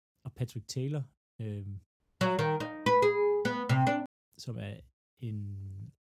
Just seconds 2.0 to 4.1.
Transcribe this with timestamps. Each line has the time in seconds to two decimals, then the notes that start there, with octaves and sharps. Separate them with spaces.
2.21 F#3
2.39 D#3
2.60 D#4
2.86 B4
3.02 G#4
3.45 B3
3.69 C3
3.87 D4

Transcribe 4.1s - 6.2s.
som er en...